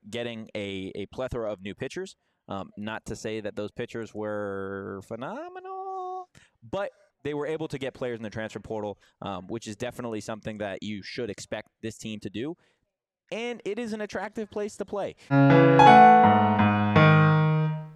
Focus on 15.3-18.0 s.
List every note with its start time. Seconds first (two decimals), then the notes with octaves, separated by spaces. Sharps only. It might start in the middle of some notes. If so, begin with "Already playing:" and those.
Already playing: C#3
15.50 E3
15.79 G#5
15.86 A3 F#5
16.23 G#2
16.59 G#2
16.96 D#3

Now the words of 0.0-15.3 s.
Getting a, a plethora of new pitchers. Um, not to say that those pitchers were phenomenal, but they were able to get players in the transfer portal, um, which is definitely something that you should expect this team to do and it is an attractive place to play.